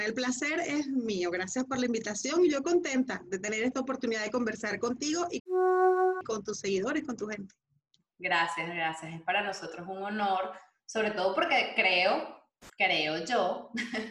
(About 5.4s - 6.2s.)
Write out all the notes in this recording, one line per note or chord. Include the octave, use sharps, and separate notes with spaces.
F#4